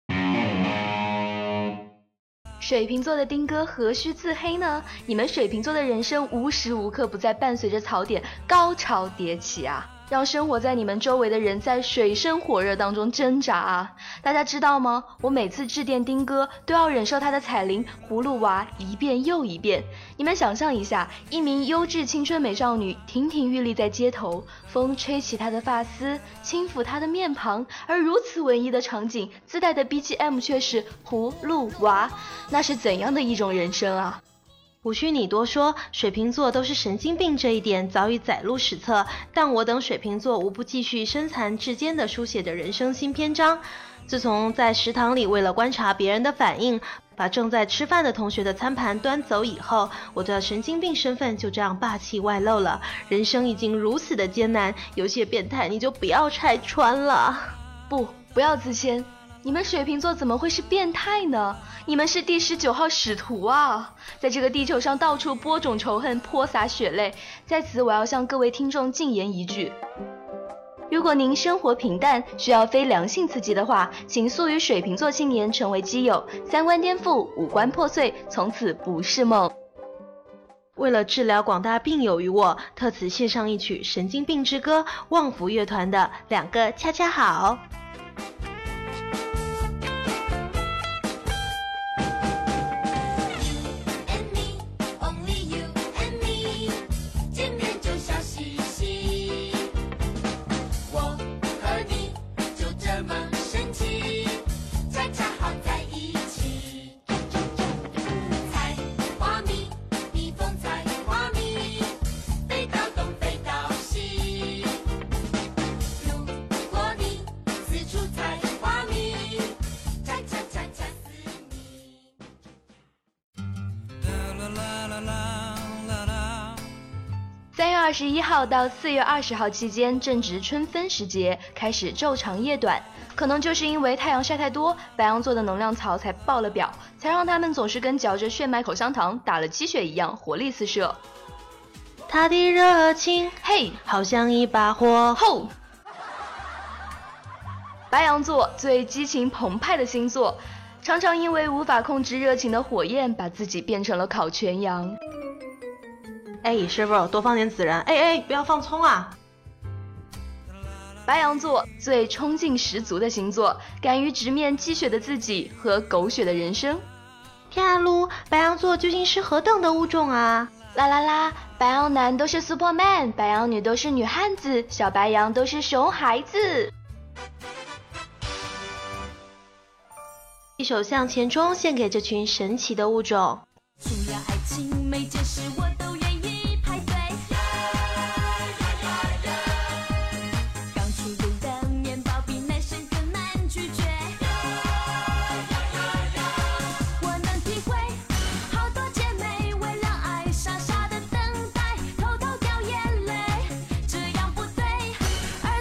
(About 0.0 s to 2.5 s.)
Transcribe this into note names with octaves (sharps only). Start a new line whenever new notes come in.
F#2
A#2
G#2
F#2
G#2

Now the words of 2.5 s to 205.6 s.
水瓶座的丁哥何须自黑呢？你们水瓶座的人生无时无刻不在伴随着槽点高潮迭起啊！让生活在你们周围的人在水深火热当中挣扎啊！大家知道吗？我每次致电丁哥都要忍受他的彩铃葫芦娃一遍又一遍。你们想象一下，一名优质青春美少女亭亭玉立在街头，风吹起她的发丝，轻抚她的面庞，而如此文艺的场景自带的 BGM 却是葫芦娃，那是怎样的一种人生啊！无需你多说，水瓶座都是神经病这一点早已载入史册。但我等水瓶座无不继续身残志坚地书写着人生新篇章。自从在食堂里为了观察别人的反应，把正在吃饭的同学的餐盘端走以后，我的神经病身份就这样霸气外露了。人生已经如此的艰难，有些变态你就不要拆穿了。不，不要自谦。你们水瓶座怎么会是变态呢？你们是第十九号使徒啊，在这个地球上到处播种仇恨，泼洒血泪。在此，我要向各位听众进言一句：如果您生活平淡，需要非良性刺激的话，请速与水瓶座青年成为基友。三观颠覆，五官破碎，从此不是梦。为了治疗广大病友于我，特此献上一曲《神经病之歌》，旺福乐团的《两个恰恰好》。二十一号到四月二十号期间正值春分时节，开始昼长夜短。可能就是因为太阳晒太多，白羊座的能量槽才爆了表，才让他们总是跟嚼着炫迈口香糖、打了鸡血一样活力四射。他的热情，嘿，好像一把火。吼！白羊座最激情澎湃的星座，常常因为无法控制热情的火焰，把自己变成了烤全羊。哎，师傅，多放点孜然。哎哎，不要放葱啊！白羊座最冲劲十足的星座，敢于直面鸡血的自己和狗血的人生。天啊噜，白羊座究竟是何等的物种啊？啦啦啦，白羊男都是 Superman，白羊女都是女汉子，小白羊都是熊孩子。一首《向前冲》献给这群神奇的物种。除了爱情，每件事